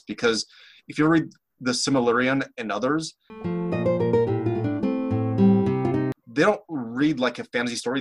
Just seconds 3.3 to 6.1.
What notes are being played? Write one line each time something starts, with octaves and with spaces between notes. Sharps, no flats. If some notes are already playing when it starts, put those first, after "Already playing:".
Already playing: A3
F3
A#2 D#5
C5
A#2 A#4
A#4
A2 G4
F4
A3
D4
A3 C4
A2
G3
C3
F4
D#4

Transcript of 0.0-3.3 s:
Because if you read the Silmarillion and others,